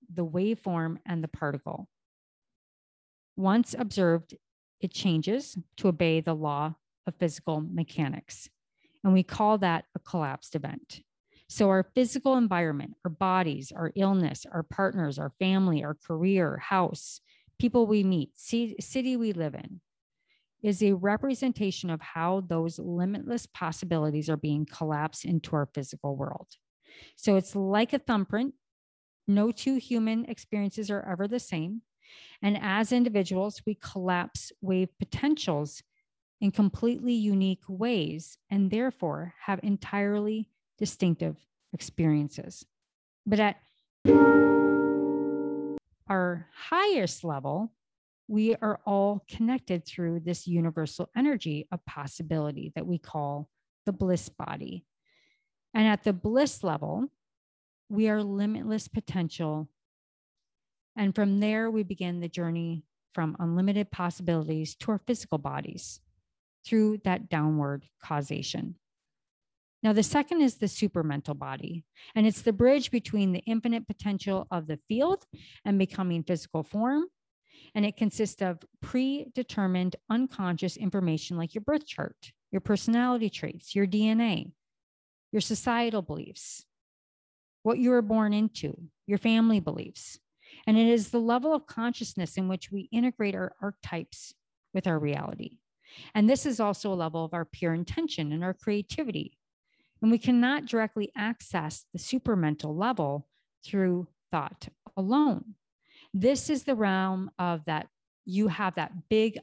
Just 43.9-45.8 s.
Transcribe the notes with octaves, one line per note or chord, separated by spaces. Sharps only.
C#4 D4 G4 A#4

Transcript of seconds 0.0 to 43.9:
the waveform and the particle. Once observed, it changes to obey the law of physical mechanics. And we call that a collapsed event. So, our physical environment, our bodies, our illness, our partners, our family, our career, house, people we meet, city we live in, is a representation of how those limitless possibilities are being collapsed into our physical world. So, it's like a thumbprint. No two human experiences are ever the same. And as individuals, we collapse wave potentials in completely unique ways and therefore have entirely distinctive experiences. But at